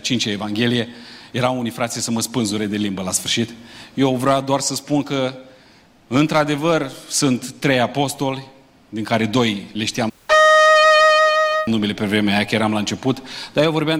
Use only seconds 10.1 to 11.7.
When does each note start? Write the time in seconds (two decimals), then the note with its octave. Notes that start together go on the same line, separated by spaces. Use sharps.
10.30 D#5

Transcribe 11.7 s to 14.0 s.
numele pe vremea aia, că eram la început, dar eu vorbeam